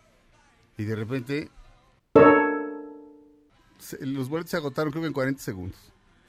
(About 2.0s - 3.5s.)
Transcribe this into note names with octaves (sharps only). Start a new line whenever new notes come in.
D4 A4 A#4 C#5 D#5 E6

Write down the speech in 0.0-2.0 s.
Y de repente,